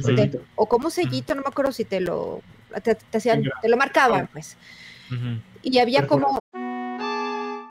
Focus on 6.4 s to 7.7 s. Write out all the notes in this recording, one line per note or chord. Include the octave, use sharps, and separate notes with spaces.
B3 F#4
G#4 A5 D6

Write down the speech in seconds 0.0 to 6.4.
sellito. O como un sellito, no me acuerdo si te lo. Te, te hacían, te lo marcaban, pues. Y había como